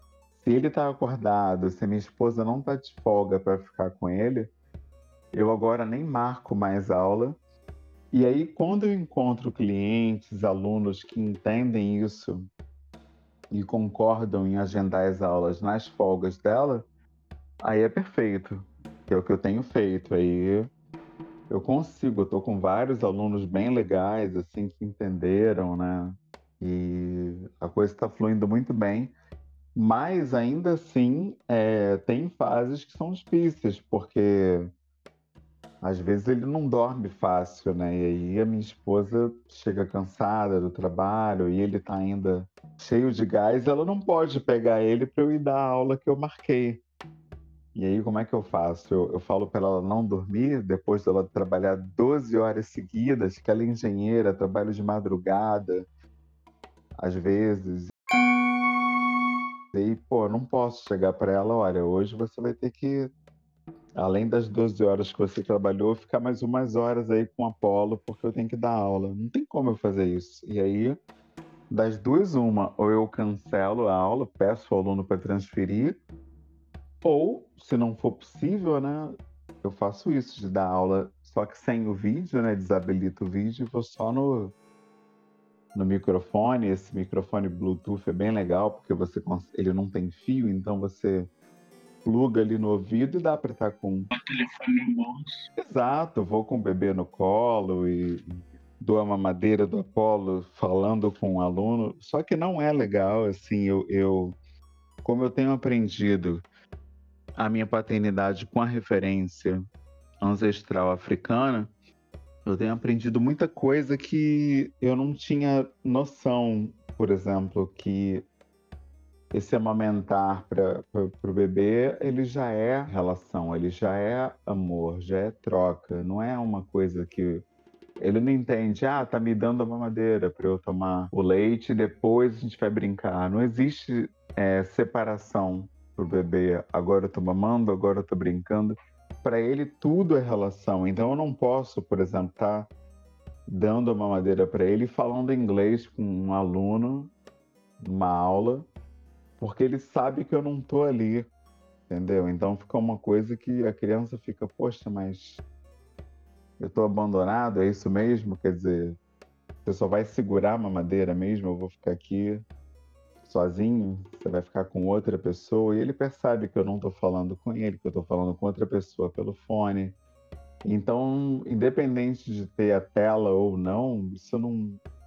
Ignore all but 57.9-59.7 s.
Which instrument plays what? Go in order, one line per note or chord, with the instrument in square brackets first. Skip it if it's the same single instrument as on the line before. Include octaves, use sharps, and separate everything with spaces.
[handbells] B3 F#5 D7 [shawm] C#6